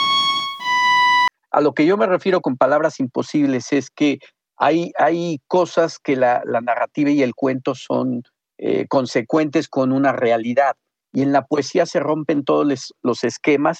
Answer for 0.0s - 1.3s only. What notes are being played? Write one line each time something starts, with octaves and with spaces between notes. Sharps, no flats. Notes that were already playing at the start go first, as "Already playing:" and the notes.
Already playing: C#6
B5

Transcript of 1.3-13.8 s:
A lo que yo me refiero con palabras imposibles es que hay, hay cosas que la, narrativa y el cuento son eh, consecuentes con una realidad. Y en la poesía se rompen todos los esquemas.